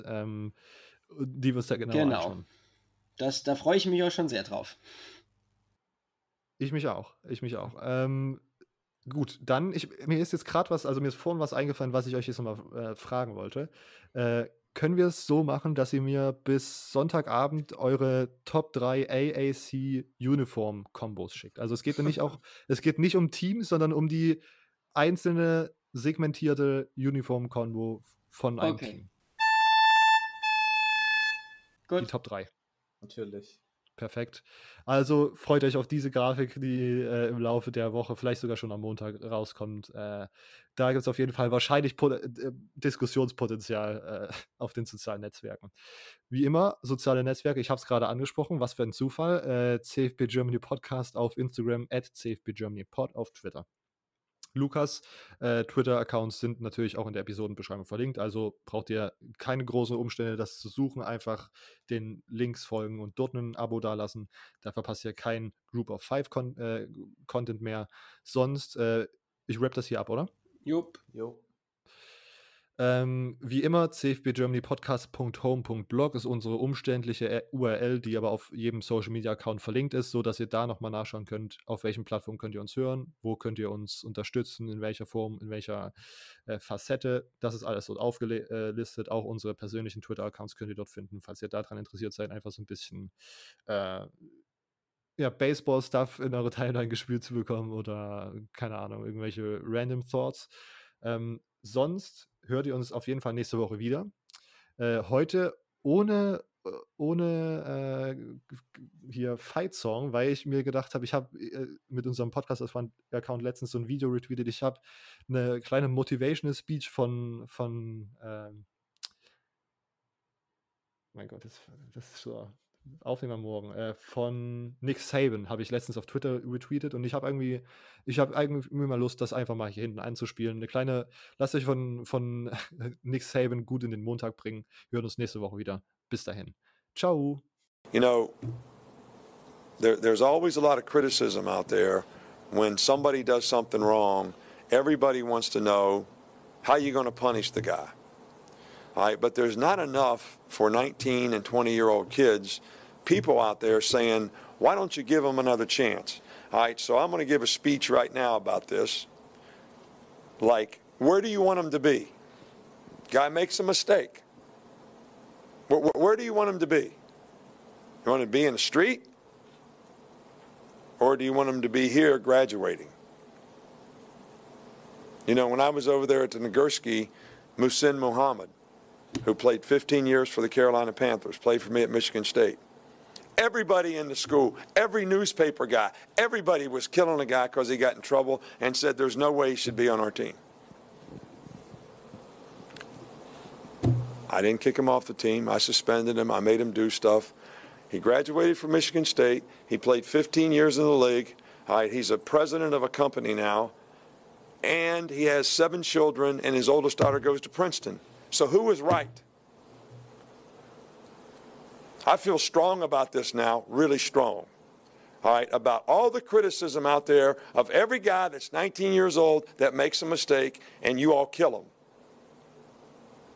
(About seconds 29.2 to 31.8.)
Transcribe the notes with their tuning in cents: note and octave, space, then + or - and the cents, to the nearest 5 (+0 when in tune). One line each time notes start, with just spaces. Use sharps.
A5 +5
A5 -25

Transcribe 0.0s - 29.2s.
ähm, die wir uns da genau, genau. anschauen. Das, da freue ich mich auch schon sehr drauf. Ich mich auch. Ich mich auch. Ähm, gut, dann, ich, mir ist jetzt gerade was, also mir ist vorhin was eingefallen, was ich euch jetzt nochmal äh, fragen wollte. Äh, können wir es so machen, dass ihr mir bis Sonntagabend eure Top 3 AAC Uniform Kombos schickt? Also es geht nicht auch, es geht nicht um Teams, sondern um die einzelne segmentierte Uniform Combo von einem okay, Team.